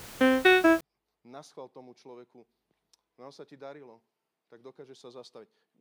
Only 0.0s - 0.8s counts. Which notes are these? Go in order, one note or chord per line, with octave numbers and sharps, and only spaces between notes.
C4
F#4
E4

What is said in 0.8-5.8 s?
naschval tomu človeku, no sa ti darilo, tak dokážeš sa zastaviť.